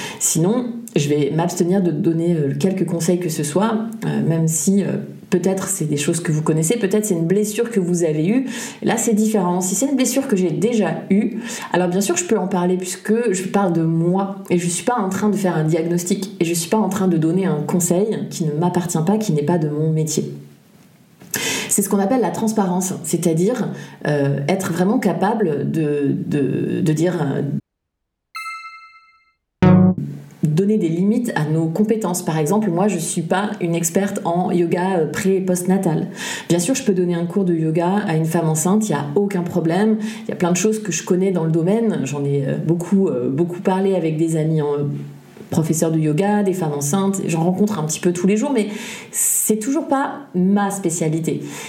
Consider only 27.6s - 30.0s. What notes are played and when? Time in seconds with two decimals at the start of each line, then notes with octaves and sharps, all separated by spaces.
28.35 E6 C7
29.62 G#2 D#3 F3 F#3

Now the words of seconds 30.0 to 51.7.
donner des limites à nos compétences. Par exemple, moi, je ne suis pas une experte en yoga euh, pré- et post-natal. Bien sûr, je peux donner un cours de yoga à une femme enceinte, il n'y a aucun problème. Il y a plein de choses que je connais dans le domaine. J'en ai euh, beaucoup, euh, beaucoup parlé avec des amis en professeurs de yoga, des femmes enceintes, j'en rencontre un petit peu tous les jours, mais c'est toujours pas ma spécialité.